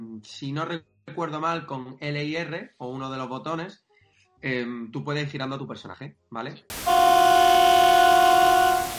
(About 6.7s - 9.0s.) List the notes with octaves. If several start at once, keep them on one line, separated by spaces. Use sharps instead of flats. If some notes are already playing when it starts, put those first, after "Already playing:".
F4 F#4